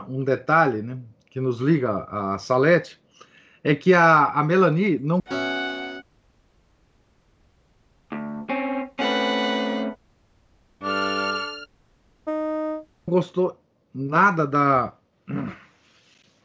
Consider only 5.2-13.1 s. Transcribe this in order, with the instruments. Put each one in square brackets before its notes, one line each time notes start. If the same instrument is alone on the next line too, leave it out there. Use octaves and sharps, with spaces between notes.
[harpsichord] F#3 B3 E5 [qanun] C#4 [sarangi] F#5
[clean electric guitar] D2
C4 C#4
[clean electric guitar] A3 C4 C#4 [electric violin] B4 F#5
[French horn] G2 [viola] D4 A4 [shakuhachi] D6 [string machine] F6
[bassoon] D#4